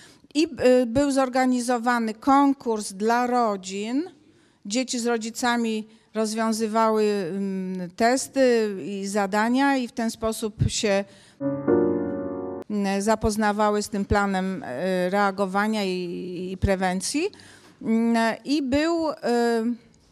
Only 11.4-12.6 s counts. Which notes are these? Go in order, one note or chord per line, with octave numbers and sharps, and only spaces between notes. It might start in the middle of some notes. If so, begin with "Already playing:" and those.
Already playing: C#3 D4
F#3 A#3 D4 F4